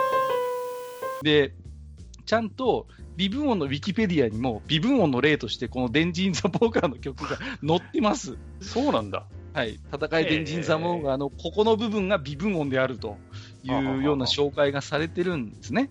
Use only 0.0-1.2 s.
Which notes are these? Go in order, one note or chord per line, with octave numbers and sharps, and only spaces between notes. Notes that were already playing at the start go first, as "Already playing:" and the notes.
Already playing: C5 C#5
C5
B4
C5